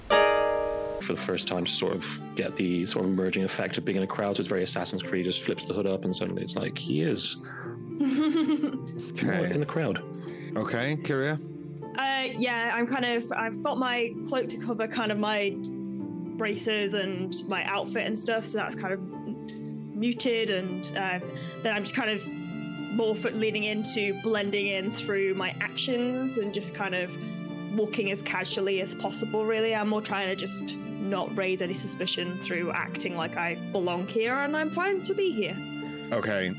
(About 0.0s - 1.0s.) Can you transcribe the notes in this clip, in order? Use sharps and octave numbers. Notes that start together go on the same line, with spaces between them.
D#4 G#4 A#4 D5